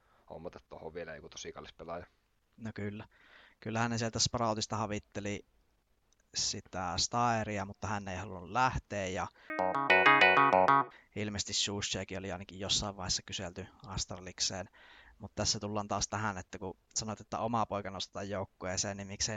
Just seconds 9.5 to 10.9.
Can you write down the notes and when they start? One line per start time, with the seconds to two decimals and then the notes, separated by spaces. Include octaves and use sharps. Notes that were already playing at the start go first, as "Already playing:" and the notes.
Already playing: D#4
9.59 F#2
9.75 C#3
9.90 F#2 F#4 B4
10.06 C#3 D#4 G#4
10.21 F#2 F#4 B4
10.37 C#3
10.53 F#2
10.68 C#3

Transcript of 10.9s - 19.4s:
ilmeisesti Shushekin oli ainakin jossain vaiheessa kyselty Astralikseen. Mutta tässä tullaan taas tähän, että kun sanoit, että oma poika nostetaan joukkueeseen, niin miksei